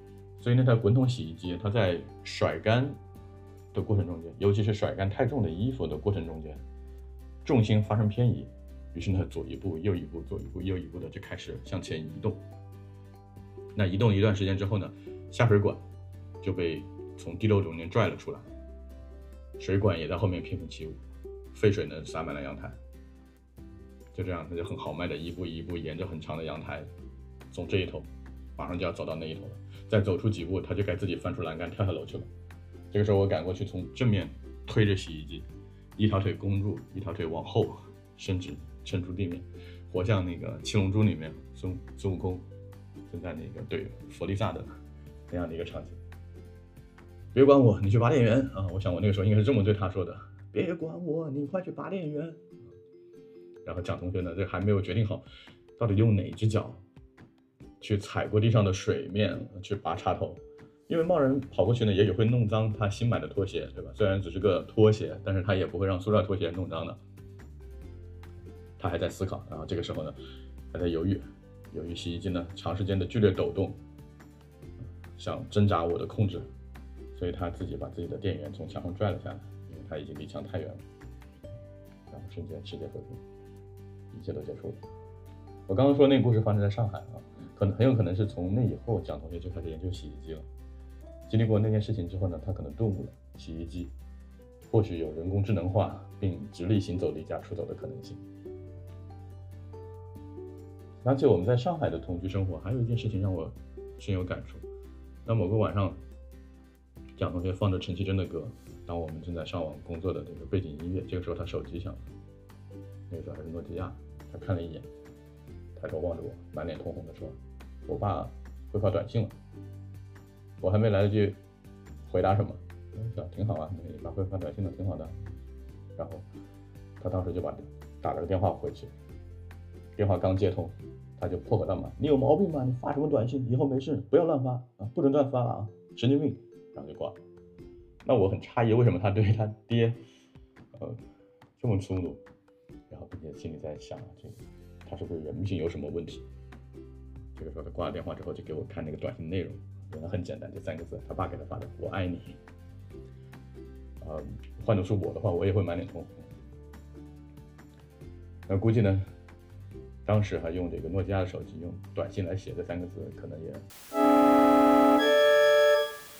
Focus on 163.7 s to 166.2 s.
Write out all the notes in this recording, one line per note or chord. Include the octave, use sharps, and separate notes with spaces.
C4 D4 G#4 E5
A4 D5 G#6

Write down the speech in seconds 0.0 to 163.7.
所以那台滚筒洗衣机它在甩干的过程中间，尤其是甩干太重的衣服的过程中间，重心发生偏移，于是呢左一步右一步，左一步右一步的就开始向前移动。那移动一段时间之后呢，下水管就被从地漏中间拽了出来。水管也在后面翩翩起舞，废水呢洒满了阳台。就这样，他就很豪迈的一步一步沿着很长的阳台，从这一头，马上就要走到那一头了。再走出几步，他就该自己翻出栏杆跳下楼去了。这个时候，我赶过去，从正面推着洗衣机，一条腿弓住，一条腿往后伸直，撑住地面，活像那个七龙珠里面孙孙悟空正在那个对弗利萨的那样的一个场景。别管我，你去拔电源啊！我想我那个时候应该是这么对他说的：别管我，你快去拔电源。然后蒋同学呢，这还没有决定好，到底用哪只脚去踩过地上的水面去拔插头，因为贸然跑过去呢，也许会弄脏他新买的拖鞋，对吧？虽然只是个拖鞋，但是他也不会让塑料拖鞋弄脏的。他还在思考，然后这个时候呢，还在犹豫，由于洗衣机呢长时间的剧烈抖动，想挣扎我的控制，所以他自己把自己的电源从墙上拽了下来，因为他已经离墙太远了。然后瞬间世界和平，一切都结束了。我刚刚说那个故事发生在上海啊，可能很有可能是从那以后蒋同学就开始研究洗衣机了。经历过那件事情之后呢，他可能顿悟了，洗衣机或许有人工智能化并直立行走、离家出走的可能性。而且我们在上海的同居生活，还有一件事情让我深有感触。那某个晚上，蒋同学放着陈绮贞的歌，当我们正在上网工作的这个背景音乐，这个时候他手机响了，那个时候还是诺基亚，他看了一眼，抬头望着我，满脸通红的说：“我爸会发短信了。”我还没来得及回答什么，想挺好啊，你爸会发短信的，挺好的。然后他当时就把打了个电话回去，电话刚接通。他就破口大骂：“你有毛病吗？你发什么短信？以后没事不要乱发啊，不准乱发了啊，神经病！”然后就挂了。那我很诧异，为什么他对他爹，呃，这么粗鲁？然后并且心里在想，这个他是不是人品有什么问题？这个时候他挂了电话之后，就给我看那个短信内容，原来很简单，就三个字：他爸给他发的“我爱你”。呃，换作是我的话，我也会满脸通红。那估计呢？当时还用这个诺基亚的手机，用短信来写这三个字，可能也